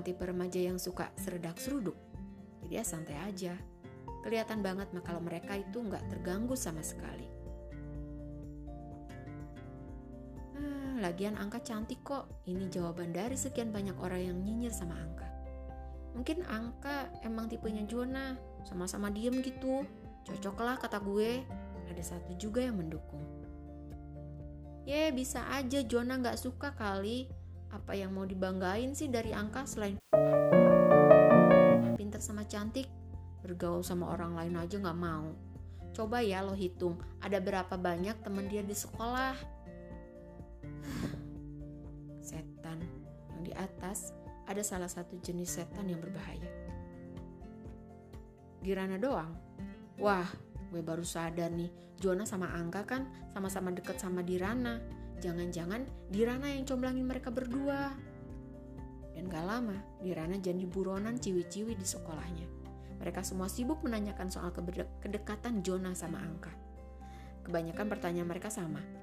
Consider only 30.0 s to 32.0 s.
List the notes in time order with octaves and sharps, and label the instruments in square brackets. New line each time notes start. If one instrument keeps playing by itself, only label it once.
[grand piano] D3 D#5
D5
F3 A#3 C#5
C#5
D5
D3 D5
D#5
F3 A#3 D5
C#5
A#2